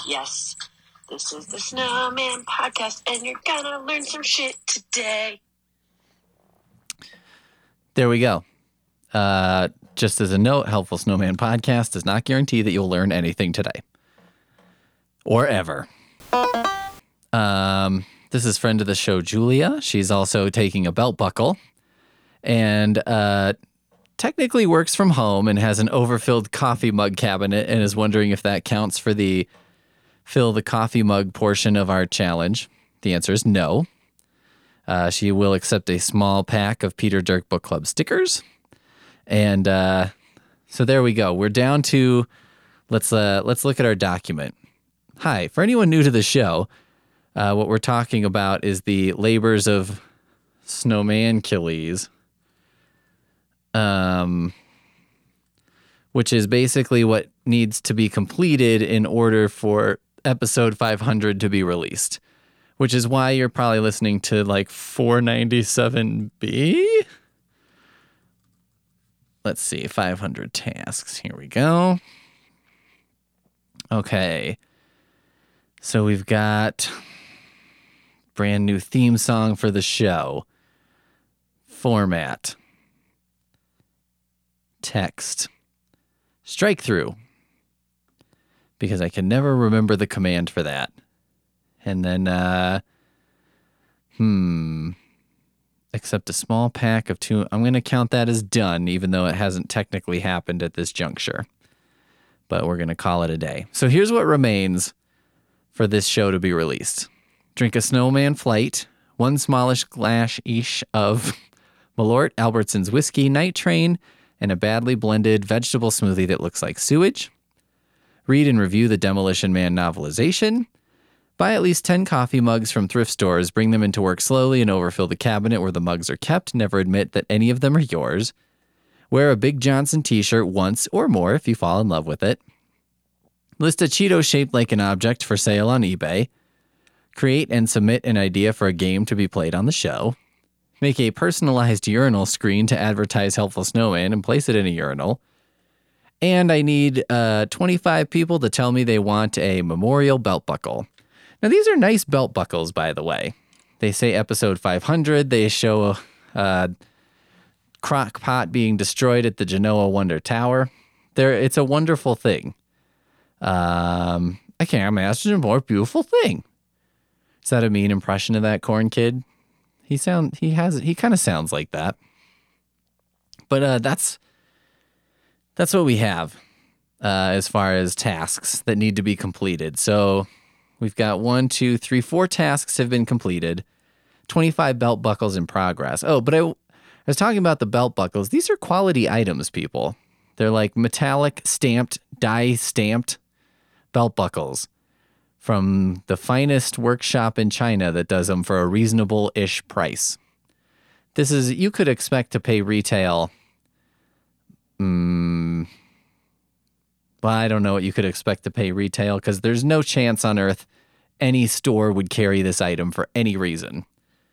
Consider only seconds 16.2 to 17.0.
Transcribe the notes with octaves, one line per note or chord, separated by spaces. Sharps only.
B3
B4
A#3
G4